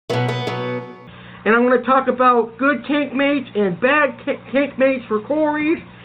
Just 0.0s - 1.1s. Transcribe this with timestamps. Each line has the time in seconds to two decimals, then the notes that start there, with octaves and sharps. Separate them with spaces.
0.10 B2 F#3 B3
0.28 B3
0.47 B2 F#3